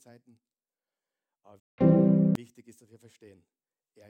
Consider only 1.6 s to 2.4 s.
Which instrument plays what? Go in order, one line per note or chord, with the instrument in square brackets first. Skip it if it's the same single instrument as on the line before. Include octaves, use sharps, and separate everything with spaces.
[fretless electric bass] E3 G3 C4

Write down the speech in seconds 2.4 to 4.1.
wichtig ist, dass wir verstehen, er